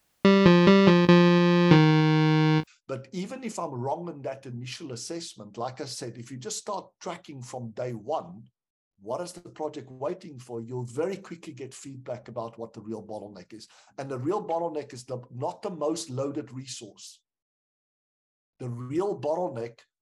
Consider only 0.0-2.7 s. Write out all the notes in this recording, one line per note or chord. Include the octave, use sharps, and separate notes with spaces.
G3
F3
G3
F3
F3
D#3